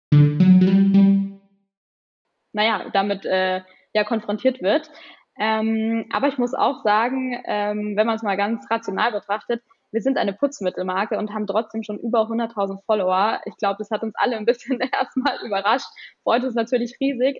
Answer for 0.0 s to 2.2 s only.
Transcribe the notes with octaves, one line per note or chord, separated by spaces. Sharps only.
D3
F#3
F#3
G3
G3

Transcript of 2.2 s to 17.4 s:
naja, damit äh, ja konfrontiert wird. Ähm, aber ich muss auch sagen, ähm, wenn man es mal ganz rational betrachtet, wir sind eine Putzmittelmarke und haben trotzdem schon über 100.000 Follower. Ich glaube, das hat uns alle ein bisschen erstmal überrascht. Freut uns natürlich riesig.